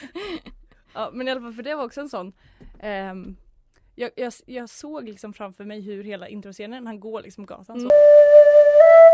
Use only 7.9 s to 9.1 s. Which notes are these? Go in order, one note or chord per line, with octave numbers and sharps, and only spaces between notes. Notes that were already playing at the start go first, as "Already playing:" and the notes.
Already playing: D5
E5